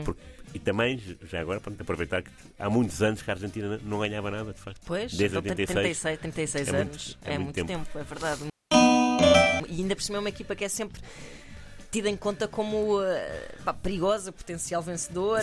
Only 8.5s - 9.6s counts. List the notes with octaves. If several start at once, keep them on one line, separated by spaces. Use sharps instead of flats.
B3 D#4
F2 D4
E5 G5